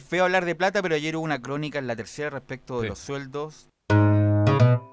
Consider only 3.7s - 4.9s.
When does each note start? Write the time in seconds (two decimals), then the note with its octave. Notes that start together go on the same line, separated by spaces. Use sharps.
3.90 G#2
4.47 C#3
4.60 B2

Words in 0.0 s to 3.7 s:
feo hablar de plata, pero ayer hubo una crónica en la tercera respecto de los sueldos